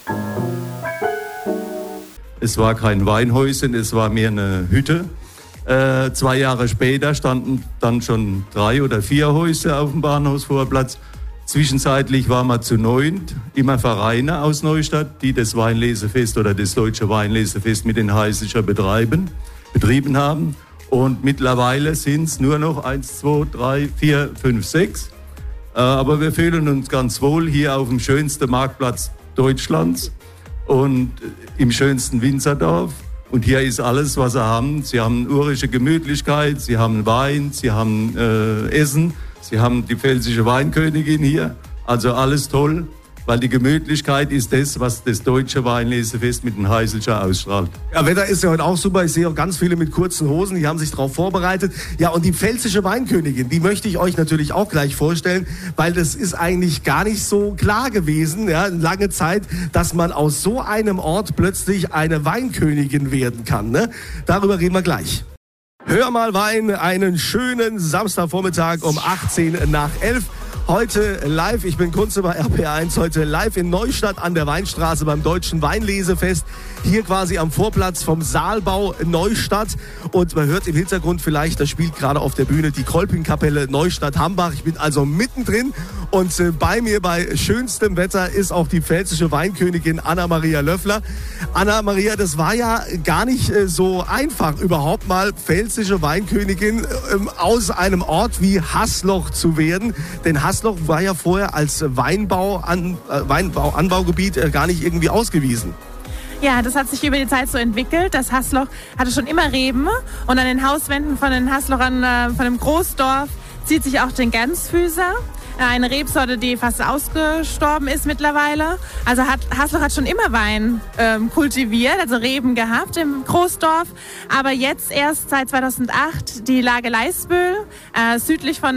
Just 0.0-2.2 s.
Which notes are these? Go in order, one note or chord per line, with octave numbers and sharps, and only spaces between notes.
F1 G#2 A5 G#6
B2 F3
E5 B5 G6 G#6 C#7
G#4 A4 F5 F#5 F#6
G3 A3 D#4 F#4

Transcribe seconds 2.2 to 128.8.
es war kein Weinhäuschen, es war mehr eine Hütte. Äh, zwei Jahre später standen dann schon drei oder vier Häuser auf dem Bahnhofsvorplatz. Zwischenzeitlich waren wir zu neunt, immer Vereine aus Neustadt, die das Weinlesefest oder das Deutsche Weinlesefest mit den Heiselscher betreiben, betrieben haben. Und mittlerweile sind es nur noch eins, zwei, drei, vier, fünf, sechs. Äh, Aber wir fühlen uns ganz wohl hier auf dem schönsten Marktplatz Deutschlands und äh, im schönsten Winzerdorf. Und hier ist alles, was sie haben. Sie haben urische Gemütlichkeit, sie haben Wein, sie haben äh, Essen, sie haben die pfälzische Weinkönigin hier. Also alles toll, weil die Gemütlichkeit ist das, was das deutsche Weinlesefest mit den Heiselscher ausstrahlt. Ja, Wetter ist ja heute auch super. Ich sehe auch ganz viele mit kurzen Hosen, die haben sich darauf vorbereitet. Ja, und die pfälzische Weinkönigin, die möchte ich euch natürlich auch gleich vorstellen, weil das ist eigentlich gar nicht so klar gewesen, ja, lange Zeit, dass man aus so einem Ort plötzlich eine Weinkönigin werden kann. Ne? Darüber reden wir gleich. Hör mal Wein, einen schönen Samstagvormittag um 18 nach 11. Heute live, ich bin Kunze bei RPA1, heute live in Neustadt an der Weinstraße beim Deutschen Weinlesefest. Hier quasi am Vorplatz vom Saalbau Neustadt. Und man hört im Hintergrund vielleicht, da spielt gerade auf der Bühne die Kolpingkapelle Neustadt-Hambach. Ich bin also mittendrin und äh, bei mir bei schönstem Wetter ist auch die pfälzische Weinkönigin Anna-Maria Löffler. Anna-Maria, das war ja gar nicht äh, so einfach, überhaupt mal pfälzische Weinkönigin ähm, aus einem Ort wie Hasloch zu werden. Denn Hasloch war ja vorher als Weinbau an, äh, Weinbau, Anbaugebiet äh, gar nicht irgendwie ausgewiesen. Ja, das hat sich über die Zeit so entwickelt. Das Hasloch hatte schon immer Reben und an den Hauswänden von den Haslochern, äh, von dem Großdorf, zieht sich auch den Gänsfüßer. Eine Rebsorte, die fast ausgestorben ist mittlerweile. Also hat, Hasloch hat schon immer Wein ähm, kultiviert, also Reben gehabt im Großdorf. Aber jetzt erst seit 2008 die Lage Leisbühl, äh, südlich von